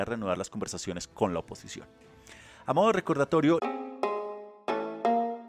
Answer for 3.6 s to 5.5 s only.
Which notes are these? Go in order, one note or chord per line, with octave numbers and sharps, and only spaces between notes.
C4 C#4 G#4
G#3
E3 A3 C#4
A#3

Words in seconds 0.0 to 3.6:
reanudar las conversaciones con la oposición. A modo recordatorio,